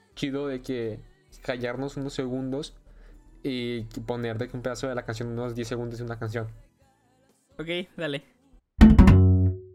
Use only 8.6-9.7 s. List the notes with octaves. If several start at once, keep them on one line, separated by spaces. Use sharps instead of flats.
A3
D#3
F#3
F#2